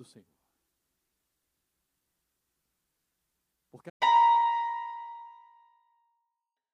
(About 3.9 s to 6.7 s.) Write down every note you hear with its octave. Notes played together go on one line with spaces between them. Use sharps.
A#5 B5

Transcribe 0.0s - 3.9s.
Senhor. Porque